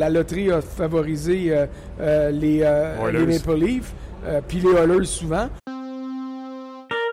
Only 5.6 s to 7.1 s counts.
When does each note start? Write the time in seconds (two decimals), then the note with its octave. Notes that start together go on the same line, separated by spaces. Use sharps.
5.67 C4
6.91 A#4 D5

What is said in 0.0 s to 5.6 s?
La loterie a favorisé euh, euh, les, euh, Maple Leafs, euh, puis les Oilers souvent.